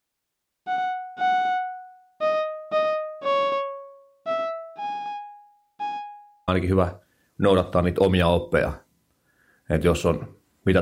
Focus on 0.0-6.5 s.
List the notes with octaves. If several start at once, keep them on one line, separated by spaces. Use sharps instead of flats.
F#5
F#5
D#5
D#5
C#5
E5
G#5
G#5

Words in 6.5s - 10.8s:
ainakin hyvä noudattaa niitä omia oppeja. Että jos on mitä